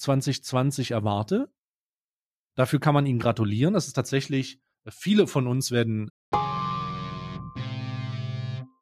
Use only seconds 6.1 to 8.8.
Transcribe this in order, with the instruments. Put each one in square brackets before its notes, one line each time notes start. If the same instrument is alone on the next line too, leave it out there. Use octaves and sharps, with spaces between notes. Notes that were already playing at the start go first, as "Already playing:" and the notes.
[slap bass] D#1 C#3 E3 [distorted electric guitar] F#2 [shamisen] G#4 [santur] C6 D6
[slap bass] A2 G#3 C4 [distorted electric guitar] C3